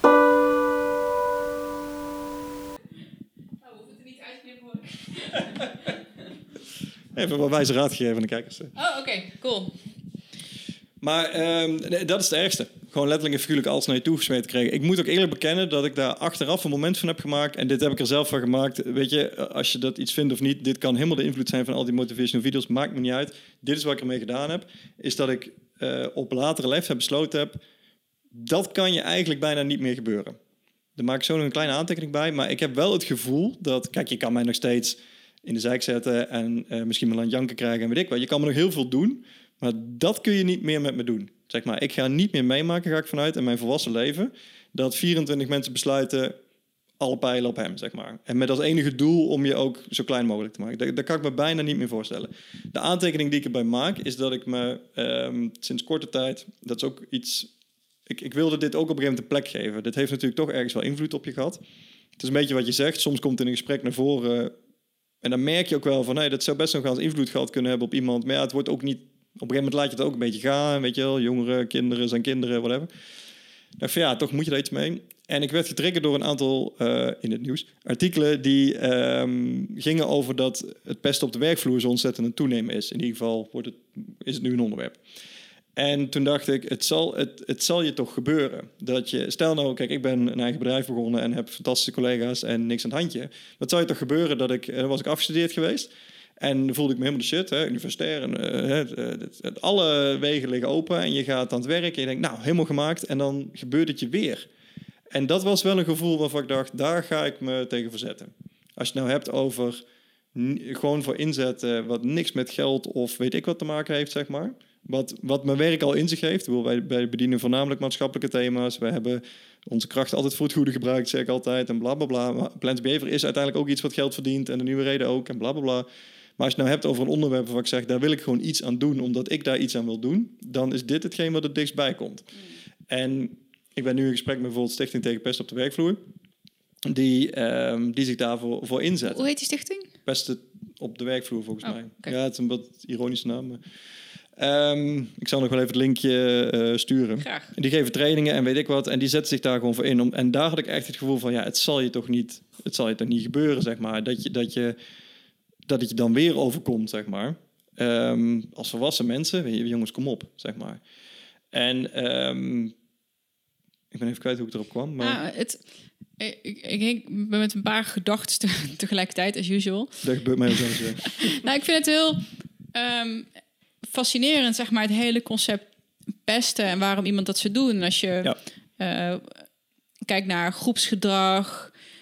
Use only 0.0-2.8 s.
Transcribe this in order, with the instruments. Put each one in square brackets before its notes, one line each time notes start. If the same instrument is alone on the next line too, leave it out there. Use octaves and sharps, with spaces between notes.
[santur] D4 B4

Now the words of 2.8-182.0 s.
Nou, hoeft het er niet uitknippen hoor. Even wat wijze raad geven aan de kijkers. Oh, oké, okay, cool. Maar um, dat is het ergste gewoon letterlijk en figuurlijk alles naar je toe gesmeten krijgen. Ik moet ook eerlijk bekennen dat ik daar achteraf een moment van heb gemaakt. En dit heb ik er zelf van gemaakt. Weet je, als je dat iets vindt of niet, dit kan helemaal de invloed zijn van al die motivational video's. Maakt me niet uit. Dit is wat ik ermee gedaan heb. Is dat ik uh, op latere leeftijd besloten heb. Dat kan je eigenlijk bijna niet meer gebeuren. Daar maak ik zo nog een kleine aantekening bij. Maar ik heb wel het gevoel dat, kijk, je kan mij nog steeds in de zijk zetten en uh, misschien aan het janken krijgen en weet ik wat. Je kan me nog heel veel doen, maar dat kun je niet meer met me doen. Zeg maar, ik ga niet meer meemaken, ga ik vanuit, in mijn volwassen leven, dat 24 mensen besluiten alle pijlen op hem, zeg maar. En met als enige doel om je ook zo klein mogelijk te maken. Dat, kan ik me bijna niet meer voorstellen. De aantekening die ik erbij maak, is dat ik me um, sinds korte tijd, dat is ook iets ik, ik wilde dit ook op een gegeven moment een plek geven. Dit heeft natuurlijk toch ergens wel invloed op je gehad. Het is een beetje wat je zegt. Soms komt in een gesprek naar voren. En dan merk je ook wel van, hey, dat zou best nog wel eens invloed gehad kunnen hebben op iemand. Maar ja, het wordt ook niet... Op een gegeven moment laat je het ook een beetje gaan. Weet je wel, jongeren, kinderen zijn kinderen, whatever. Ik dacht ja, toch moet je daar iets mee. En ik werd getriggerd door een aantal, eh, in het nieuws, artikelen die ehm, gingen over dat het pesten op de werkvloer zo ontzettend een toenemen is. In ieder geval wordt het, is het nu een onderwerp. En toen dacht ik, het zal, het, het zal je toch gebeuren. Dat je, stel nou, kijk, ik ben een eigen bedrijf begonnen en heb fantastische collega's en niks aan het handje. Dat zou je toch gebeuren dat ik, dan was ik afgestudeerd geweest. En voelde ik me helemaal de shit, hè, universitair. En, uh, alle wegen liggen open en je gaat aan het werk en je denkt, nou, helemaal gemaakt. En dan gebeurt het je weer. En dat was wel een gevoel waarvan ik dacht, daar ga ik me tegen verzetten. Als je het nou hebt over gewoon voor inzetten wat niks met geld of weet ik wat te maken heeft, zeg maar. Wat, wat mijn werk al in zich heeft. Wij, wij bedienen voornamelijk maatschappelijke thema's. We hebben onze kracht altijd voor het goede gebruikt, zeg ik altijd. En bla bla. Maar Plants Behavior is uiteindelijk ook iets wat geld verdient. En de nieuwe reden ook. En bla bla bla. Maar als je het nou hebt over een onderwerp waar ik zeg, daar wil ik gewoon iets aan doen, omdat ik daar iets aan wil doen, dan is dit hetgeen wat het dichtstbij komt. Mm. En ik ben nu in gesprek met bijvoorbeeld Stichting tegen Pest op de Werkvloer, die, um, die zich daarvoor voor inzet. Hoe heet die stichting? Pest op de werkvloer, volgens oh, mij. Ja, het is een wat ironische naam. Um, ik zal nog wel even het linkje uh, sturen. Graag. Die geven trainingen en weet ik wat. En die zetten zich daar gewoon voor in. Om, en daar had ik echt het gevoel van... ja, het zal je toch niet, het zal je toch niet gebeuren, zeg maar. Dat je, dat je, dat het je dan weer overkomt, zeg maar. Um, als volwassen mensen, jongens, kom op, zeg maar. En um, ik ben even kwijt hoe ik erop kwam. Maar... Ah, het, ik, ik, ben met een paar gedachten tegelijkertijd, as usual. Dat gebeurt mij ook zo. nou, ik vind het heel um, fascinerend, zeg maar, het hele concept pesten en waarom iemand dat zou doen. Als je ja. uh, kijkt naar groepsgedrag,